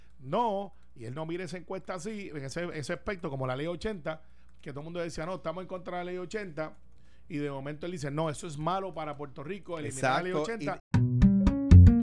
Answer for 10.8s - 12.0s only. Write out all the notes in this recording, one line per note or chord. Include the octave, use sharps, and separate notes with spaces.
B2
G3
C#4
F2
A#3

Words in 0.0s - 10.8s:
no, y él no mira esa encuesta así, en ese, ese aspecto, como la ley 80, que todo el mundo decía no, estamos en contra de la ley 80. Y de momento él dice, no, eso es malo para Puerto Rico, eliminar la ley Exacto, 80.